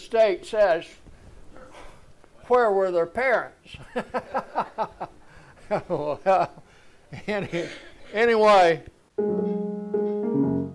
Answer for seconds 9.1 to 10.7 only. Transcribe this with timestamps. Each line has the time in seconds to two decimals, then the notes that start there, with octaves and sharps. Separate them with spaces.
9.18 G#3
9.28 F#3
9.38 G#3
9.94 G#3
10.23 A#3
10.34 C#3
10.43 F#2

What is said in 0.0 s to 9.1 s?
state says, where were their parents? well, any, anyway,